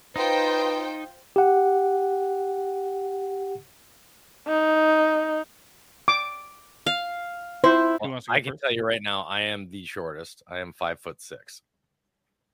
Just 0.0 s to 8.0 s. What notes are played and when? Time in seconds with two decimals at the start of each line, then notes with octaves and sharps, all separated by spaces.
0.16 D#4 F4 B4 C5 G5
1.36 G4 F#5
4.48 D#4
6.08 D6
6.86 F5
7.64 E4 C5